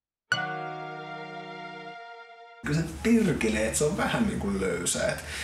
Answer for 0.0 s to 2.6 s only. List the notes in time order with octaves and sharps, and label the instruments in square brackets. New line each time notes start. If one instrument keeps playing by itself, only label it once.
[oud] D#3 F#3 [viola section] A#4 F5 [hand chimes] F#5 D6 [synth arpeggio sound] F#6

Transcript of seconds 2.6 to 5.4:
kyllä se pirkilee, että se on vähän niinku löysä. Et